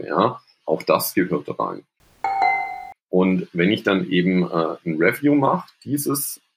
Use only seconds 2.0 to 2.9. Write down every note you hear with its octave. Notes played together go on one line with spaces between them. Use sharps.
G5
F#5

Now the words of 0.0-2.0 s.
Ja, auch das gehört rein.